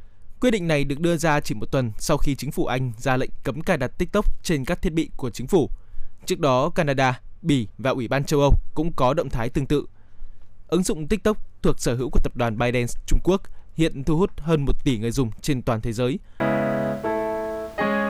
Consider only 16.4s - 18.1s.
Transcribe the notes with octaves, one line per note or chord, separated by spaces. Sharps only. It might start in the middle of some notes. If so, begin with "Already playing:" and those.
Already playing: C#3 G#3 B3 E4
A3 E4 A4
G#3 C#4 G#4 D#5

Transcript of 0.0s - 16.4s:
Quyết định này được đưa ra chỉ một tuần sau khi chính phủ Anh ra lệnh cấm cài đặt TikTok trên các thiết bị của chính phủ. Trước đó, Canada, Bỉ và Ủy ban châu Âu cũng có động thái tương tự. Ứng dụng TikTok thuộc sở hữu của tập đoàn ByteDance Trung Quốc hiện thu hút hơn 1 tỷ người dùng trên toàn thế giới,